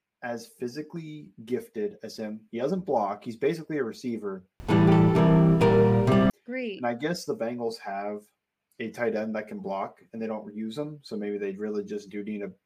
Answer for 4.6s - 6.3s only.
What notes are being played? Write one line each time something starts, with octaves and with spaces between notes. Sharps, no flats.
A2 E3 G3 A4
G4
A4
C3 E3 G3 A#4
A#2 G3 A#4
C3 G3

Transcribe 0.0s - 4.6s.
as physically gifted as him. He doesn't block. He's basically a receiver.